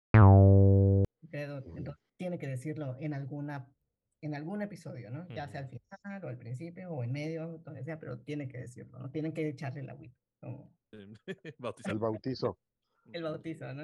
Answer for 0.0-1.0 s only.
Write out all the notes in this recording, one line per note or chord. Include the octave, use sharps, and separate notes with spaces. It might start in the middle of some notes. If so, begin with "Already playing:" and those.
A2
G2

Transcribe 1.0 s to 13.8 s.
Credo, entonces tiene que decirlo en alguna en algún episodio, ¿no? Ya sea al final o al principio o en medio, donde sea, pero tiene que decirlo, ¿no? Tienen que echarle la agüita, Bautizar. El bautizo. el bautizo, ¿no?